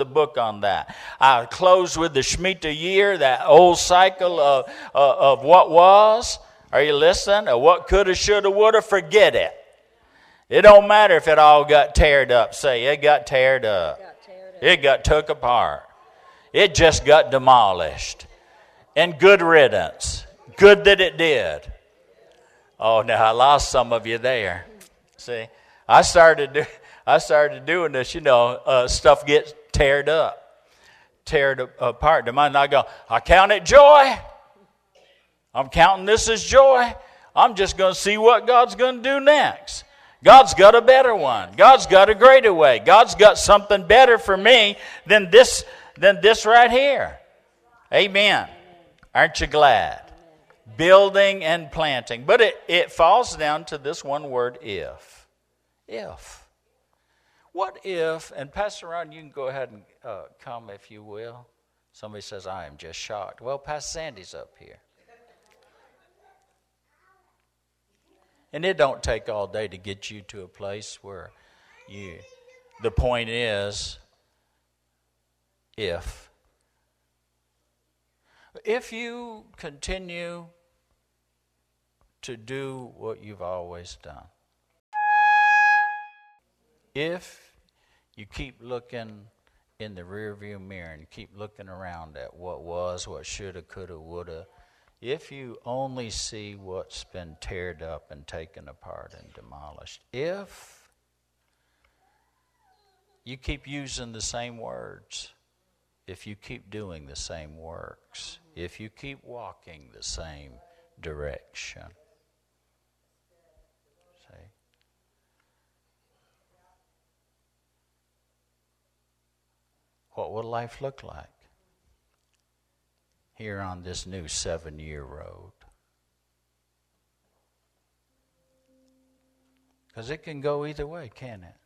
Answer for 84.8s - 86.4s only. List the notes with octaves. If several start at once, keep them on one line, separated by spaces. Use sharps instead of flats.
G#5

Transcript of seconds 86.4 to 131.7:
if you keep looking in the rearview mirror and keep looking around at what was, what shoulda, coulda, woulda, if you only see what's been teared up and taken apart and demolished, if you keep using the same words, if you keep doing the same works, if you keep walking the same direction. See? What will life look like? here on this new seven year road. Because it can go either way, can it?